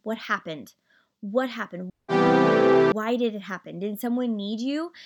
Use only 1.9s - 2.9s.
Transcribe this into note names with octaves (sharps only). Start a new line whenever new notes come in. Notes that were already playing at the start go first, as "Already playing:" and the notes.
C3 E3 G3 B3 G4
C3 E3 A3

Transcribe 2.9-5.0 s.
Why did it happen? Did someone need you?